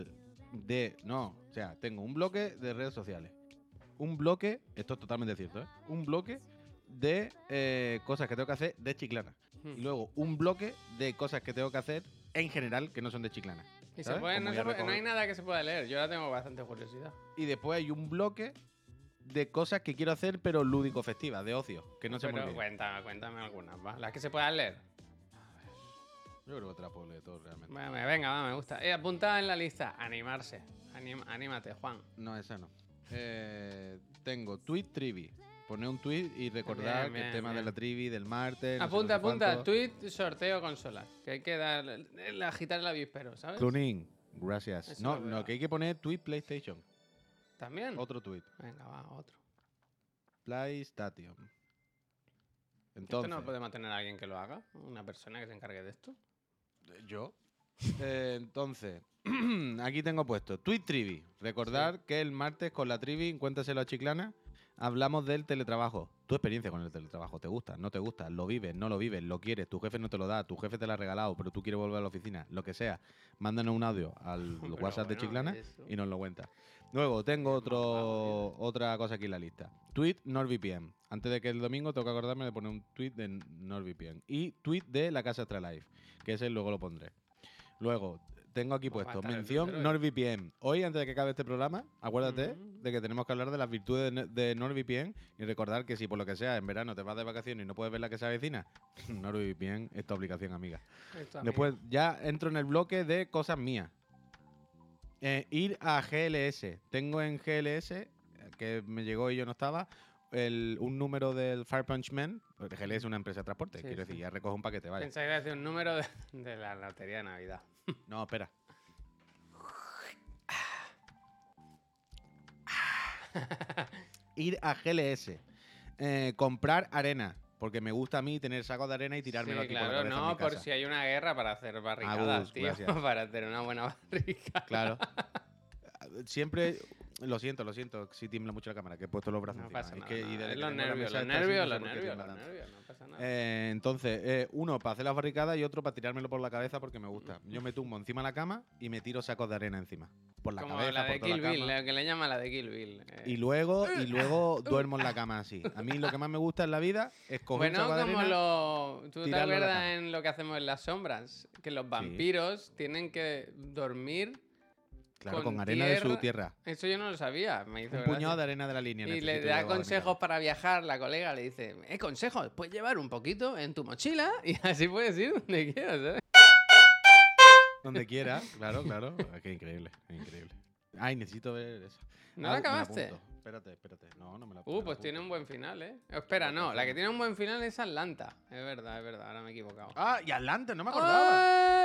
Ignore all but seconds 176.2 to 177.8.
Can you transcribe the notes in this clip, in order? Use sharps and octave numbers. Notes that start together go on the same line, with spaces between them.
F#5
F#5
G5
C5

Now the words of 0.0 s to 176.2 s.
general de no o sea tengo un bloque de redes sociales un bloque esto es totalmente cierto ¿eh? un bloque de eh, cosas que tengo que hacer de chiclana Hmm. y luego un bloque de cosas que tengo que hacer en general que no son de chiclana Y se puede- no, se puede- no hay nada que se pueda leer. Yo ahora tengo bastante curiosidad. y después hay un bloque de cosas que quiero hacer, pero lúdico-festivas, de ocio, que no se me cuéntame, cuéntame algunas, ¿va? Las que se puedan leer. Yo creo que puedo leer todo realmente. Venga, va, me gusta. Eh, apuntada en la lista. Animarse. Anim- anímate, Juan. No, esa no. Eh, tengo tweet trivi. Poner un tweet y recordar Bien, que el tema bien. de la trivi, del martes. apunta, no sé apunta. cuánto. Tweet, sorteo, consolas. Que hay que dar. el- agitar el avispero, ¿sabes? Cloning, gracias. Eso No, no, que hay que poner tweet PlayStation. También. Otro tweet. Venga, va, otro. PlayStation. ¿Esto Entonces, no podemos tener a alguien que lo haga? ¿Una persona que se encargue de esto? Yo. Eh, entonces, aquí tengo puesto tweet trivi. Recordar que el martes con la trivi, cuéntaselo a Chiclana, hablamos del teletrabajo. Tu experiencia con el teletrabajo, ¿te gusta? ¿No te gusta? ¿Lo vives? ¿No lo vives? ¿Lo quieres? ¿Tu jefe no te lo da? ¿Tu jefe te lo ha regalado? ¿Pero tú quieres volver a la oficina? Lo que sea. Mándanos un audio al Pero WhatsApp de Chiclana eso. y nos lo cuentas. Luego, tengo otro, otra cosa aquí en la lista. Tweet NordVPN. Antes de que el domingo tengo que acordarme de poner un tweet de NordVPN. Y tweet de la casa Astralife, que ese luego lo pondré. Luego, tengo aquí Pues puesto mención ¿eh? NordVPN. Hoy, antes de que acabe este programa, acuérdate Mm. de que tenemos que hablar de las virtudes de, de NordVPN y recordar que si por lo que sea en verano te vas de vacaciones y no puedes ver la que se avecina, NordVPN es tu aplicación amiga. Esto. Después ya entro en el bloque de cosas mías. Eh, ir a GLS. Tengo en GLS, eh, que me llegó y yo no estaba, el- un número del Fire Punch Man. porque GLS es una empresa de transporte, Sí, quiero sí. decir, ya recoge un paquete, vale. Pensaba que iba a decir un número de, de la lotería de Navidad. No, espera. Ir a GLS. Eh, comprar arena. Porque me gusta a mí tener sacos de arena y tirármelo Sí, aquí por la claro, cabeza en no, por si hay una guerra para hacer barricadas, Agus, tío. gracias. Para tener una buena barrica. Claro. Siempre, lo siento, lo siento, si tiembla mucho la cámara, que he puesto los brazos No encima. pasa Es nada. que- y Es que los nervios, los nervios, los nervios, los nervios, no pasa nada. Eh, entonces, eh, uno para hacer las barricadas y otro para tirármelo por la cabeza porque me gusta. Yo me tumbo encima de la cama y me tiro sacos de arena encima. Por la Como cabeza, la de por toda Kill la Bill, cama. lo que le llama la de Kill Bill. eh. Y luego, y luego duermo en la cama así. A mí lo que más me gusta en la vida es coger Bueno, un saco de como arena. lo. ¿Tú te tirarlo a la acuerdas cama. en lo que hacemos en las sombras? Que los vampiros tienen que dormir. Claro, con, arena de su tierra. Eso yo no lo sabía. Me hizo Un gracia. puñado de arena de la línea. Y le da consejos para viajar. La colega le dice: ¿Eh, consejos? Puedes llevar un poquito en tu mochila y así puedes ir donde quieras, ¿sabes?